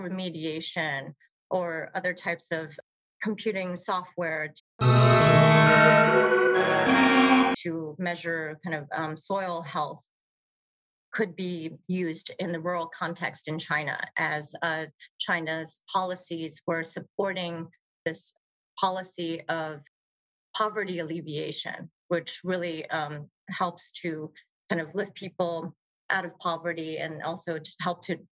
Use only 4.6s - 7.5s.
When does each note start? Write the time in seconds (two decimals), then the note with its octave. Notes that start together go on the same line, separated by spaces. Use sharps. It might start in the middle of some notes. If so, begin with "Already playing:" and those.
4.81 B2 G#3 A3 D#6 E6
5.20 D#3 C#6
5.66 A#4 D#5 F6
6.07 F#4 B4
6.55 A2 D#3 F#3 G#6
6.86 F#2 A#3 C4 G5 C#6